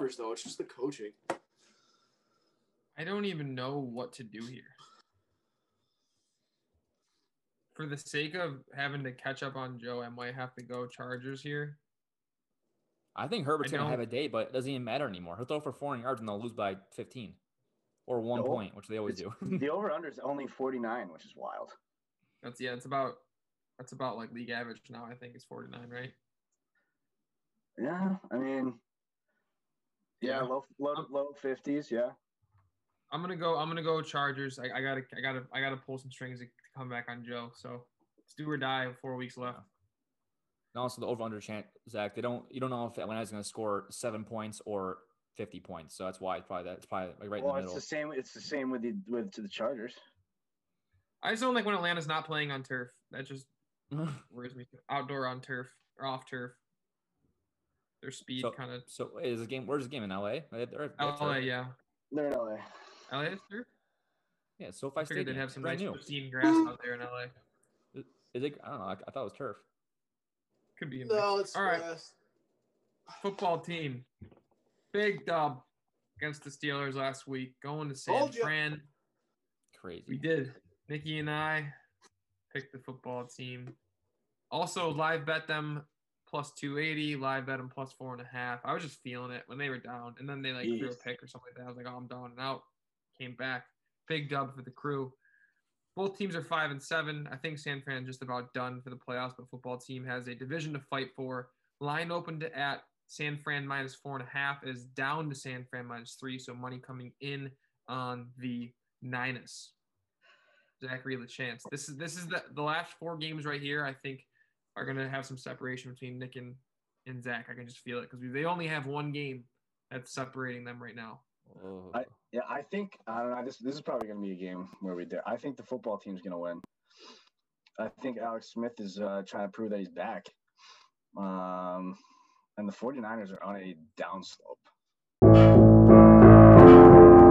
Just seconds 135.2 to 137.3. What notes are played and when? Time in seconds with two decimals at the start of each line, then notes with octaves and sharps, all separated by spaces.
135.22 A1 A2 E3
135.55 A1 A2 E3
135.88 A1 A2 E3
136.22 A1 A2 E3
136.55 F2 D3 F3 A3 C4
136.88 F2 D3 F3 A3 C4